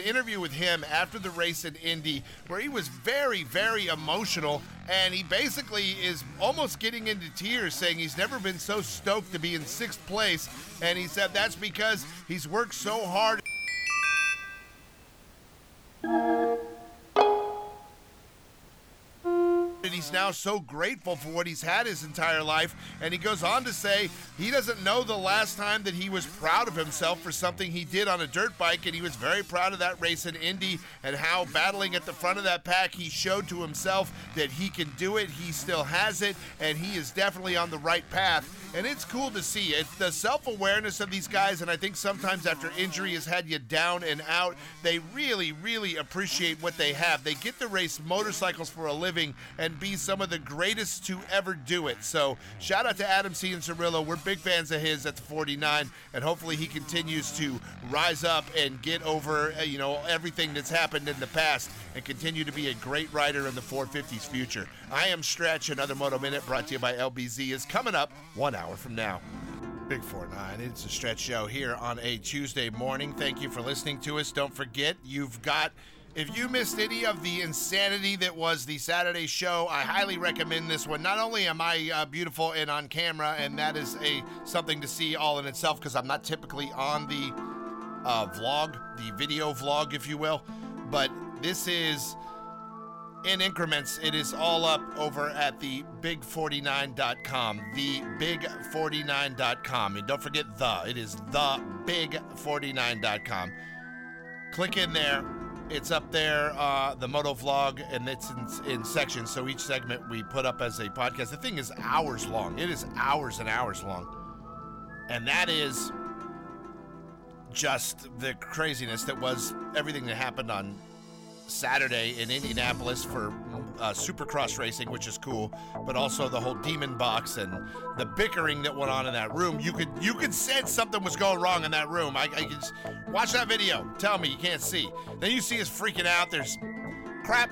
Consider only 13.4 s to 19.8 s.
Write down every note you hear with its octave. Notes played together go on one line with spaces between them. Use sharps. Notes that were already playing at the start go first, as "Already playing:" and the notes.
D7
B6
D6 E7
G6 D#7
E7
A#3 E4 G#5
G#4 F#5 G#5
F4